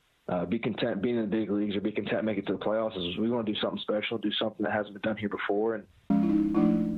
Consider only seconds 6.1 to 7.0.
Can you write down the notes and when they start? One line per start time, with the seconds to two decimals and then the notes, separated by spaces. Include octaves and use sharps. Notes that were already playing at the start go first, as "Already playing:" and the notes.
Already playing: F3 G#3 C#4
6.23 E4
6.29 D#4
6.55 F3 A3 D4 E4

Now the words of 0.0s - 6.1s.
uh, be content being in the big leagues or be content making it to the playoffs. We want to do something special, do something that hasn't been done here before, and